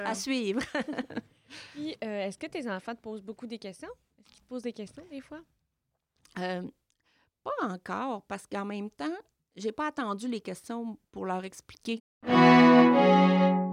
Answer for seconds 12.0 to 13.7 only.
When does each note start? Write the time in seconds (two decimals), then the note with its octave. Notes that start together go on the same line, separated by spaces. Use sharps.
12.28 E3 B3 F#4 B4
12.91 F#3 C#4 G#4